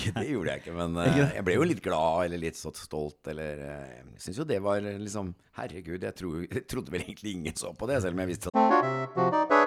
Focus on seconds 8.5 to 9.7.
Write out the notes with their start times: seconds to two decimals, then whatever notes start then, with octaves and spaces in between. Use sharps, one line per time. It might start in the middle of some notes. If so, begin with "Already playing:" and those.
8.55 A3 C4
8.70 D4 F4 F#4 C#5
8.82 C3 E5
9.17 C3 F3 F#4
9.32 D#4 D5
9.50 D4 G#4 B4 C#5 E5